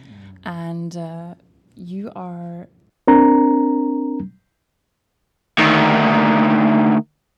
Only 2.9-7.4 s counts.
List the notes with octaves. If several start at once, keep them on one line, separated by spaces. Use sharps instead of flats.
C4 D4 A#4 A#5
D2 D#3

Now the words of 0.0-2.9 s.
And uh, you are,